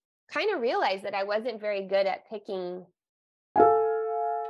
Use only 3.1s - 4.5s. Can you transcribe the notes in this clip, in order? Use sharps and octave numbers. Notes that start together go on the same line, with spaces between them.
A4 F5 G#5